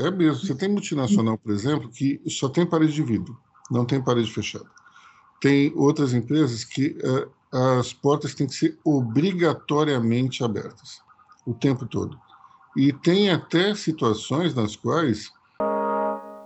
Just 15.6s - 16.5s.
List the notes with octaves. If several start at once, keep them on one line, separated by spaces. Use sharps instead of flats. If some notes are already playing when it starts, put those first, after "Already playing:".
Already playing: G#3 C#4 A#4 D#5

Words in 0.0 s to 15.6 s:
É mesmo, você tem multinacional, por exemplo, que só tem parede de vidro, não tem parede fechada. Tem outras empresas que uh, as portas têm que ser obrigatoriamente abertas o tempo todo. E tem até situações nas quais